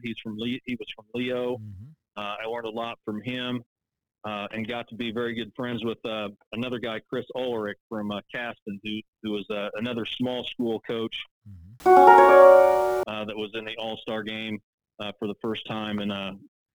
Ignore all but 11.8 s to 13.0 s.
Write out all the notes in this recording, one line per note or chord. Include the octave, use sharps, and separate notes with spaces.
F#4
C#4
A#4
C#5
D5